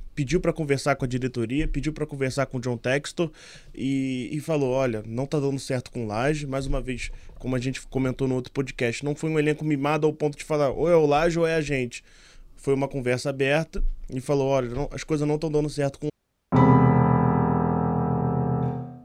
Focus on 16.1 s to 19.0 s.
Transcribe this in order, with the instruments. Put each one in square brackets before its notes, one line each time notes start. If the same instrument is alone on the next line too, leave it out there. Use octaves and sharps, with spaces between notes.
[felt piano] E1 C3 B5